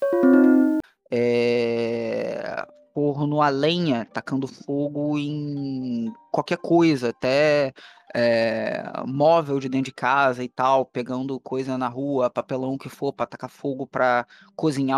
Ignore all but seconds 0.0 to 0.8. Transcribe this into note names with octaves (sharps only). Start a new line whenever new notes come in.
C#5
F4
C4
D#4
D#4